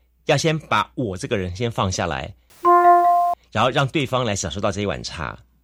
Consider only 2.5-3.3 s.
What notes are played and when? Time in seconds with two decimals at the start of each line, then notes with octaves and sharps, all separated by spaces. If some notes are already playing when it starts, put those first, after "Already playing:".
2.64 F4 C6
2.84 F5
3.04 F5